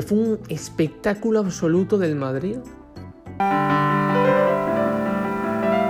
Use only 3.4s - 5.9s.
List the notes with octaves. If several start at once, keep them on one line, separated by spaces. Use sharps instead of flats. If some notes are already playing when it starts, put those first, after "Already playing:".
Already playing: G3 G5
D3
D3
G3
G3
B4
D3 C5
D5
G3 E5
A2
D5
A2
G3
G3
A2
G3 E5
F5